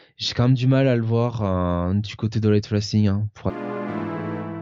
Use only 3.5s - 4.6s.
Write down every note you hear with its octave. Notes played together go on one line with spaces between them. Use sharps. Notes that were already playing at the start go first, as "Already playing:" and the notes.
Already playing: B2 G#3 D4 F4
G#2 E3 A3 E4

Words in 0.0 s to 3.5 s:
J'ai quand même du mal à le voir du côté de l'Elite Wrestling, hein, pour